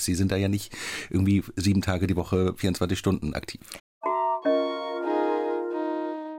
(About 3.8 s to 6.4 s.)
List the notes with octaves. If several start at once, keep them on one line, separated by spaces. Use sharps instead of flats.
F#4 E5 A5 A#5 D6
C#4 F4 A#4 D#5 C#6
D#4 G#4
D#4